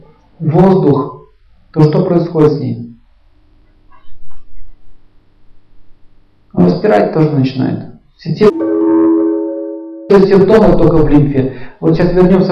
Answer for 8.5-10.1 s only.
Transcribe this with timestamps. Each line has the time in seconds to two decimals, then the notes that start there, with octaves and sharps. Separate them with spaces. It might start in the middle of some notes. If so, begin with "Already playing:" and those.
Already playing: E4
8.60 G#4 C#5
8.81 E4
9.00 G#4 C#5
9.20 C#5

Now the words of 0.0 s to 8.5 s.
воздух, то что происходит с ней? Распирать тоже начинает. Все те